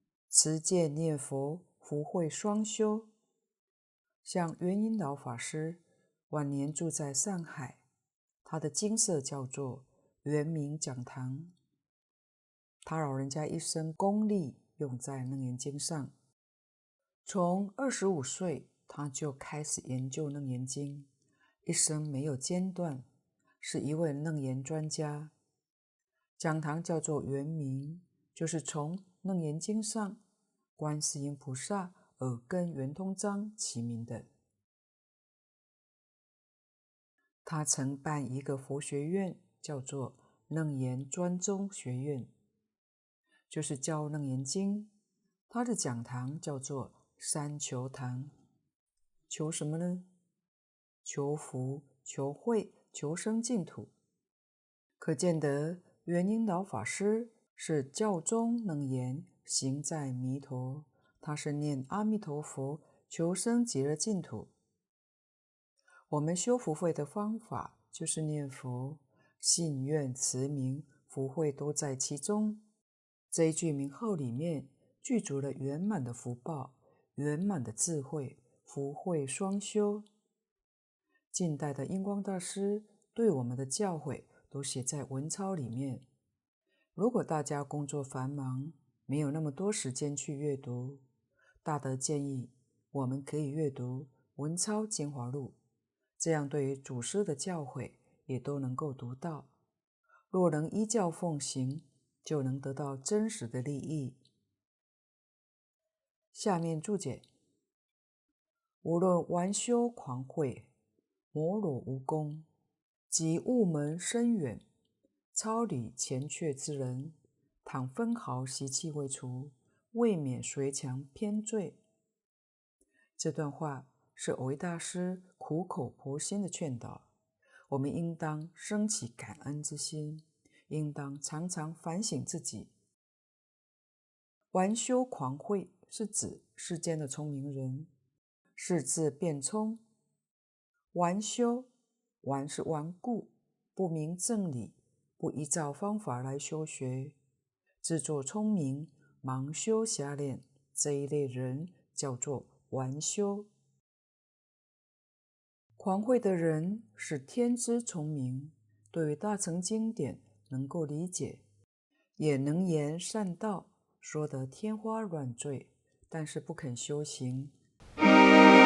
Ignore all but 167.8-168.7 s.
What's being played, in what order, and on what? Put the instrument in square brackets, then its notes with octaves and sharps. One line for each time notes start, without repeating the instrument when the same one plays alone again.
[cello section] G3 C4 D#4 G4 A#4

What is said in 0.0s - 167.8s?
持戒念佛，福慧双修。像元音老法师晚年住在上海，他的精舍叫做圆明讲堂。他老人家一生功力用在《楞严经》上，从二十五岁他就开始研究《楞严经》，一生没有间断，是一位楞严专家。讲堂叫做圆明，就是从《楞严经》上观世音菩萨耳根圆通章起名的。他曾办一个佛学院，叫做楞严专宗学院，就是教《楞严经》。他的讲堂叫做三求堂，求什么呢？求福、求慧、求生净土。可见得。元音老法师是教中能言，行在弥陀。他是念阿弥陀佛，求生极乐净土。我们修福慧的方法就是念佛，信愿持名，福慧都在其中。这一句名号里面具足了圆满的福报、圆满的智慧，福慧双修。近代的英光大师对我们的教诲。都写在文钞里面。如果大家工作繁忙，没有那么多时间去阅读，大德建议我们可以阅读文钞精华录，这样对于祖师的教诲也都能够读到。若能依教奉行，就能得到真实的利益。下面注解：无论顽修狂慧，摩罗无功。及悟门深远、超理前阙之人，倘分毫习气未除，未免随强偏坠。这段话是维大师苦口婆心的劝导，我们应当升起感恩之心，应当常常反省自己。顽修狂慧是指世间的聪明人，是字辩聪，顽修。顽是顽固，不明正理，不依照方法来修学，自作聪明，盲修瞎练，这一类人叫做顽修。狂慧的人是天资聪明，对于大乘经典能够理解，也能言善道，说得天花乱坠，但是不肯修行，